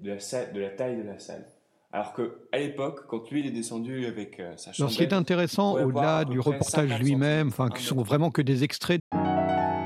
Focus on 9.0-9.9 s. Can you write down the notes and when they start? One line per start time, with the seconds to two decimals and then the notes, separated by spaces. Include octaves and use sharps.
9.12 F#2 D#3 F#3 G#5
9.25 F#5
9.37 E5
9.49 F#5
9.57 A5
9.61 G#5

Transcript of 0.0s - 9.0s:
de la, de la taille de la salle. Alors que à l'époque, quand lui il est descendu avec euh, sa Alors, chandelle, ce qui est intéressant, au-delà du reportage 50 lui-même, enfin, qui sont vraiment que des extraits